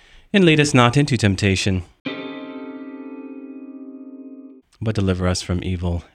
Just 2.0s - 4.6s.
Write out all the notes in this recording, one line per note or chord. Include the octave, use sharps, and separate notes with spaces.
C4 C#4 D#4 G4 A4